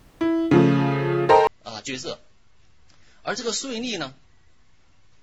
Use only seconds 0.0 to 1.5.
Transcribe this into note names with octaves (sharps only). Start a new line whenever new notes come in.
E4
C#3 F3 A3
A4 A#4 C5 D#5 G5 A#5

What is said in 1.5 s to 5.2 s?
啊角色。而这个税吏呢，